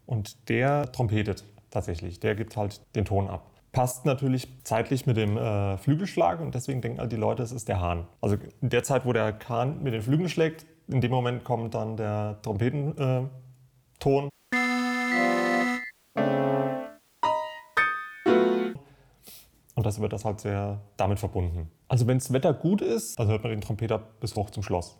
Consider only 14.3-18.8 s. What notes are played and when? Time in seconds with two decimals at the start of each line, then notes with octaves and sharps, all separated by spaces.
14.52 B3 E6 A6 C7
15.12 F3 G3 F4 B6
16.17 C#3 A3 C4 D4
17.23 D#5 A#5 B5
17.77 D#6 G6 A6 C#7
18.26 F#3 A3 B3 F4 F#4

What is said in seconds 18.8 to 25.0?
und das wird das halt sehr damit verbunden. Also wenn das Wetter gut ist, dann hört man den Trompeter bis hoch zum Schloss.